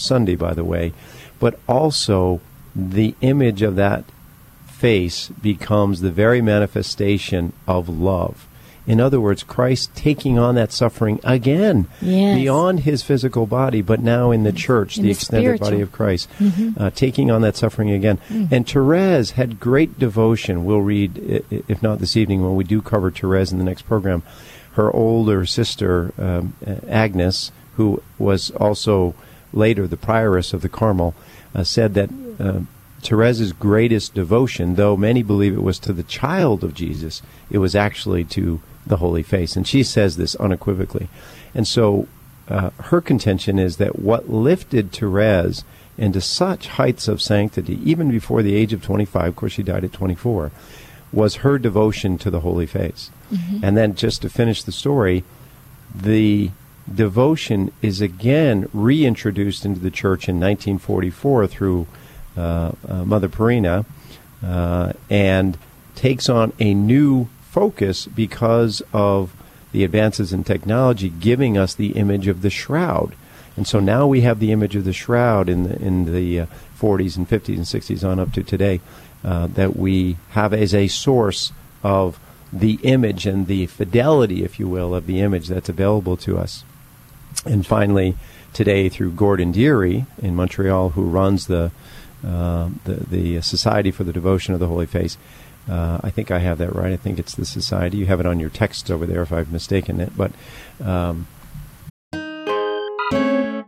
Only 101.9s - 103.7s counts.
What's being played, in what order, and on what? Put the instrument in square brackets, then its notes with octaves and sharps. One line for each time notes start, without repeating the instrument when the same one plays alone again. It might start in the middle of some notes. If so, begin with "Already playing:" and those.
[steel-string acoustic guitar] D#4
[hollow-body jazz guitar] G#4 C5 [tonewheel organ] G6
[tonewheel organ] B5 D#6 F6
[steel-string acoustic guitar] A3 C#4 [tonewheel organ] C4 [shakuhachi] C#5